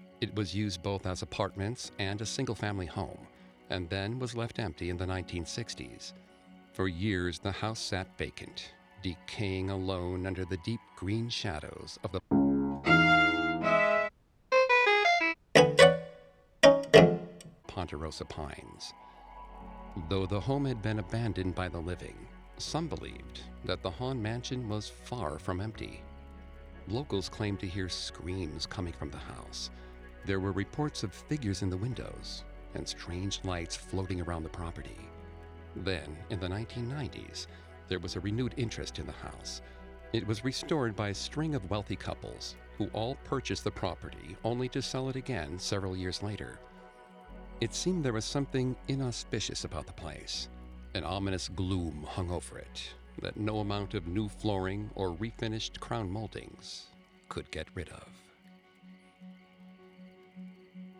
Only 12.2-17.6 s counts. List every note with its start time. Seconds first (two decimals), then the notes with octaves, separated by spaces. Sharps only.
12.31 C#2 C#3
12.86 E2 D#4 F5
13.60 G#3 E5
14.52 C5
14.69 B4
14.86 G#4
15.05 F5
15.20 E4
15.56 D2 B3 G#5
15.79 B4 C#5 D5 F#5
16.64 C#4 D#4
16.94 F2 G#2 D3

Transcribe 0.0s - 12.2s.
It was used both as apartments and a single family home. and then was left empty in the 1960s. For years, the house sat vacant, decaying alone under the deep green shadows of the